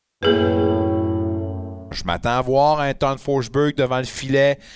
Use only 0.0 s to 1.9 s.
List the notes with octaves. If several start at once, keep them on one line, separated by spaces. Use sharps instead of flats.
F#2 A2 A#3 G#4 B4